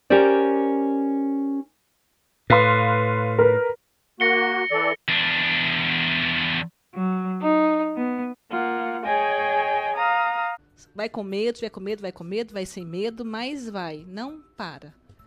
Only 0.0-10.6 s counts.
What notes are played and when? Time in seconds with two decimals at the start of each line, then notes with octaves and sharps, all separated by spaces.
0.10 C#4 G4 A#4 C5 D5
2.50 A2 B4 F5 C6
3.39 A#4 B4
4.20 A#3 F#4 A#6 C#7 G7
4.71 E3 A4 D5
5.08 E2 D4
6.94 F#3
7.42 D#4
7.97 B3
8.51 A#3 F4 F#5
9.04 G#4 C#5 D#5 G5 G#5
9.95 F5 A#5 D#6